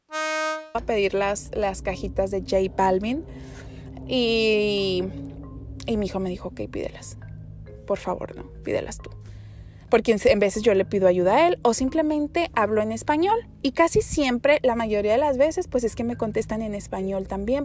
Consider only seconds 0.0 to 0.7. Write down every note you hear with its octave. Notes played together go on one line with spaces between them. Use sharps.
D#4